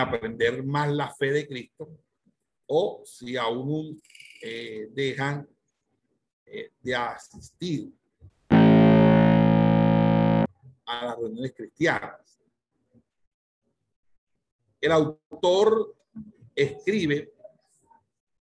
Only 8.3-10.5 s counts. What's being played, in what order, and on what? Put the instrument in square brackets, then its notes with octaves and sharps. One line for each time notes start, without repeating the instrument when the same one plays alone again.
[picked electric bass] A1 A2